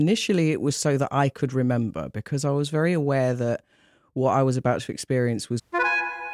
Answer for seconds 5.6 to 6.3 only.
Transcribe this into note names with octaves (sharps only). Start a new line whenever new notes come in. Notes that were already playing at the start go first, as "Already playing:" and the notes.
F4
B4
G#5